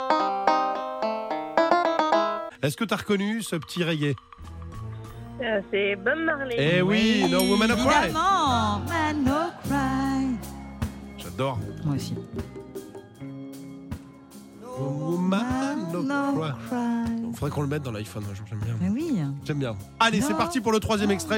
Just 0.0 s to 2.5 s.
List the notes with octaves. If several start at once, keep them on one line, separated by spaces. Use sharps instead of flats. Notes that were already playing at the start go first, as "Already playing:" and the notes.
Already playing: C4
D#4
G3
C4 D#4
C4
A3
D#3
D4 E4
F4
D#3 E4
D#4
G#3 E4